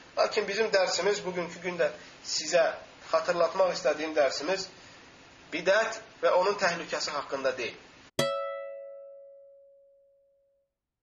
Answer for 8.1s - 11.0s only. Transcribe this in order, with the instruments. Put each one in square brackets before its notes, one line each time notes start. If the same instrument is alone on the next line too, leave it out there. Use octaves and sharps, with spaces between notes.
[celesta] C#5 [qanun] E5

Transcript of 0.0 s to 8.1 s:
Lakin bizim dərsimiz bugünkü gündə sizə xatırlatmaq istədiyim dərsimiz bidət və onun təhlükəsi haqqında deyil.